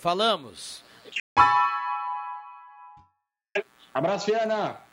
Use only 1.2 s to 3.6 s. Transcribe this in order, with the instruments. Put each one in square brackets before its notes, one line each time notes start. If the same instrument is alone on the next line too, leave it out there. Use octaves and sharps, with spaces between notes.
[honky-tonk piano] G#5 B5 C#6 E6 A6